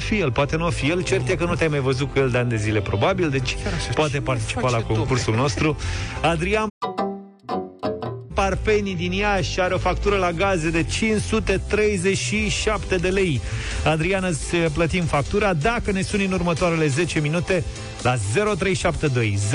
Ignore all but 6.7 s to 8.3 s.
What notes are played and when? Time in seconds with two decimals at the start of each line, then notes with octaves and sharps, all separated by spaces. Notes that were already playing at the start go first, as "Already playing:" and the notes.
6.82 F#3 A#4 B5 D6
6.98 G3 A#3 D#4 C5 D5 E5
7.49 F#2 E3 F#3 A#3 F4
7.83 F2 G#2 D#4 C#5
8.03 D#2 A#2